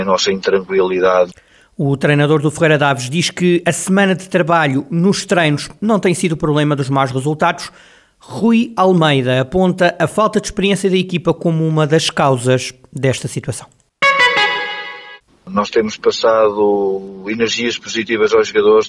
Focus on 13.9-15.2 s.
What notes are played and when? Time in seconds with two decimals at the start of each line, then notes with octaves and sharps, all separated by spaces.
14.03 C#5
14.20 B4
14.37 G#4